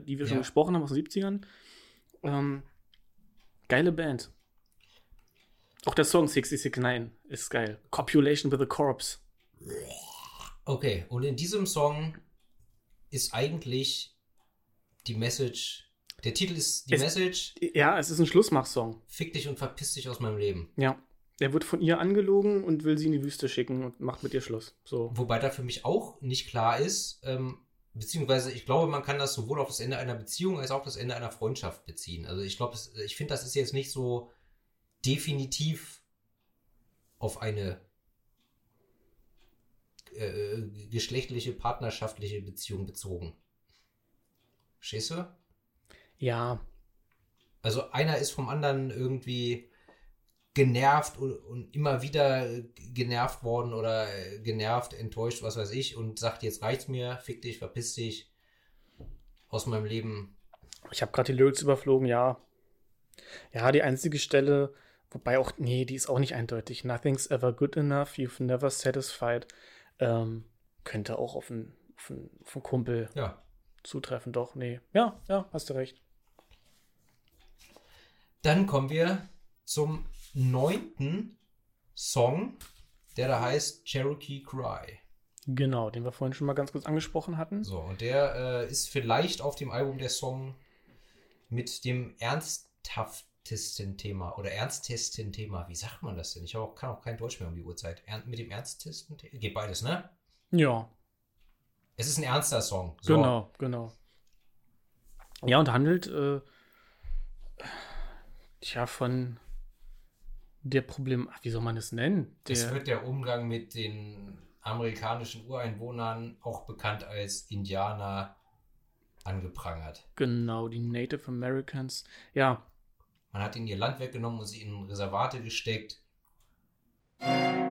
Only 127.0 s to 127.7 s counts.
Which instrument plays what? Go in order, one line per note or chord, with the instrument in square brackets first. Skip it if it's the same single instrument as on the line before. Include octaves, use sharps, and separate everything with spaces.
[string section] C3 D#3 F#3 F5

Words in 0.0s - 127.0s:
die wir schon Ja. gesprochen haben aus den 70ern. Ähm, geile Band. Auch der Song 669 ist geil. Copulation with a Corpse. Okay, und in diesem Song ist eigentlich die Message, der Titel ist die Es- Message, Ja, es ist ein Schlussmachsong. fick dich und verpiss dich aus meinem Leben. Ja. Er wird von ihr angelogen und will sie in die Wüste schicken und macht mit ihr Schluss. So. Wobei da für mich auch nicht klar ist, ähm, beziehungsweise ich glaube, man kann das sowohl auf das Ende einer Beziehung als auch das Ende einer Freundschaft beziehen. Also ich glaube, ich finde, das ist jetzt nicht so definitiv auf eine äh, geschlechtliche, partnerschaftliche Beziehung bezogen. Du? Ja, Also einer ist vom anderen irgendwie genervt und, immer wieder genervt worden oder genervt, enttäuscht, was weiß ich, und sagt, jetzt reicht's mir, fick dich, verpiss dich aus meinem Leben. ich habe gerade die Lyrics überflogen, ja. Ja, die einzige Stelle, wobei auch, nee, die ist auch nicht eindeutig. Nothing's ever good enough, you've never satisfied. Ähm, könnte auch auf einen, auf einen, auf einen Kumpel Ja. zutreffen, doch, nee. Ja, ja, hast du recht. Dann kommen wir zum neunten Song, der da heißt Cherokee Cry. Genau, den wir vorhin schon mal ganz kurz angesprochen hatten. So, und der äh, ist vielleicht auf dem Album der Song mit dem ernsthaftesten Thema oder ernstesten Thema. Wie sagt man das denn? Ich auch, kann auch kein Deutsch mehr um die Uhrzeit. Ern mit dem ernstesten Thema? Geht beides, ne? Ja, Es ist ein ernster Song. So. Genau, genau. Ja, und handelt, äh, tja, von der Problem, ach, wie soll man es nennen? Es Der, wird der Umgang mit den amerikanischen Ureinwohnern, auch bekannt als Indianer, angeprangert. genau, die Native Americans. Ja, Man hat ihnen ihr Land weggenommen und sie in Reservate gesteckt.